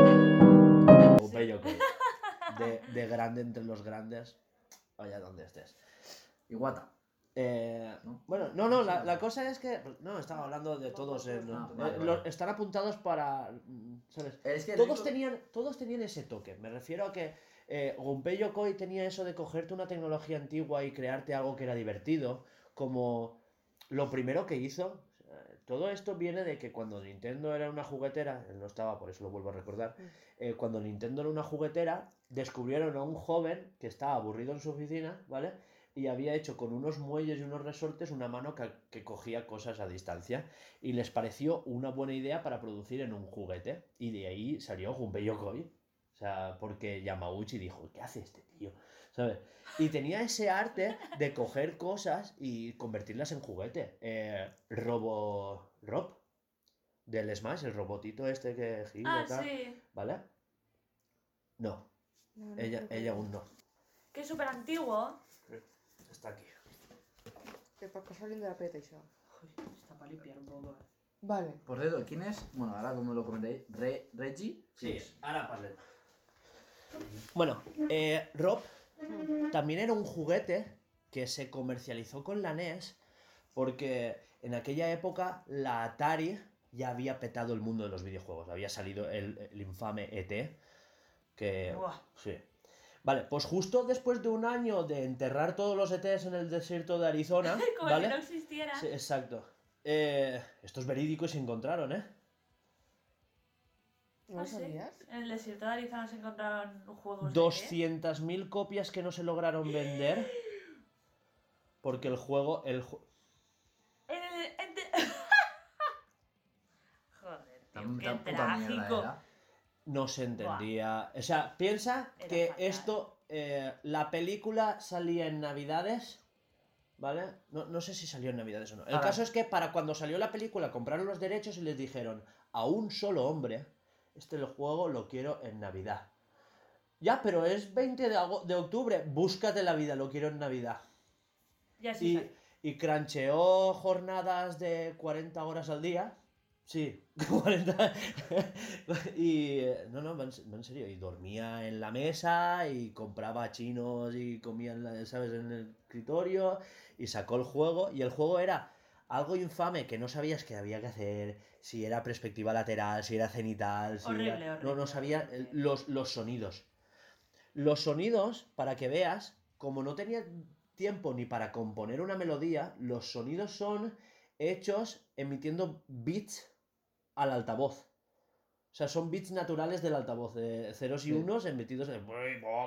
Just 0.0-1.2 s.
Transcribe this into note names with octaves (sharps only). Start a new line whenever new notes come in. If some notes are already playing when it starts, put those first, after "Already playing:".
Already playing: D#3 G3 B3 C#5
D#3 G3 B3
C#3 E3 G3 C4 D#5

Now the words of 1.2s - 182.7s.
Gunpei Yokoi. De, de grande entre los grandes. Vaya donde estés. Iwata. Eh, ¿No? Bueno, no, no, la, la cosa es que. No, estaba hablando de todos. eh, no, Ah, vale, vale. están apuntados para. ¿Sabes? Es que Todos único- tenían, todos tenían ese toque. Me refiero a que eh, Gunpei Yokoi tenía eso de cogerte una tecnología antigua y crearte algo que era divertido. Como lo primero que hizo. sea, Todo esto viene de que cuando Nintendo era una juguetera, él no estaba, por eso lo vuelvo a recordar. eh, cuando Nintendo era una juguetera, descubrieron a un joven que estaba aburrido en su oficina, ¿vale? Y había hecho con unos muelles y unos resortes una mano que, que cogía cosas a distancia. Y les pareció una buena idea para producir en un juguete. Y de ahí salió Gunpei Yokoi. O sea, porque Yamauchi dijo, ¿qué hace este tío? ¿Sabes? Y tenía ese arte de coger cosas y convertirlas en juguete. Eh, Robo... Rob. Del Smash, el robotito este que gira Ah, tal, sí. ¿Vale? No, No, no ella, ella aún no. Que es súper antiguo. Está aquí. Que para saliendo de la PlayStation. Está para limpiar un poco. eh. Vale. Por cierto, ¿quién es? Bueno, ahora como lo comenté, Re, Reggie. Sí, ahora parle. Bueno, eh, Rob también era un juguete que se comercializó con la NES porque en aquella época la Atari ya había petado el mundo de los videojuegos. Había salido el, el infame ET, que... Sí. Vale, pues justo después de un año de enterrar todos los ETs en el desierto de Arizona, Como ¿vale? si no existiera. Sí, exacto. Eh, esto es verídico y se encontraron, ¿eh? ¿No ¿Ah, sí? sabías? En el desierto de Arizona se encontraron juegos de 200.000 copias que no se lograron vender. Porque el juego. El ju-? En el... en Joder, tío, Tan, qué trágico. era. no se entendía. O sea, piensa Era que fatal. esto. eh, la película salía en Navidades. ¿Vale? No, no sé si salió en Navidades o no. El caso es que para cuando salió la película compraron los derechos y les dijeron a un solo hombre, este juego lo quiero en Navidad. Ya, pero es 20 de, octubre, búscate la vida, lo quiero en Navidad. Y así Y, y crancheó jornadas de 40 horas al día. Sí, 40. y no, no, en, serio. Y dormía en la mesa y compraba chinos y comía, en la- ¿sabes?, en el escritorio. Y sacó el juego. Y el juego era algo infame que no sabías que había que hacer, si era perspectiva lateral, si era cenital, si Horrible, era- horrible, no, no sabía horrible. el- los, los sonidos. Los sonidos, para que veas, como no tenía tiempo ni para componer una melodía, los sonidos son hechos emitiendo bits al altavoz. O sea, son bits naturales del altavoz, de ceros y unos emitidos en...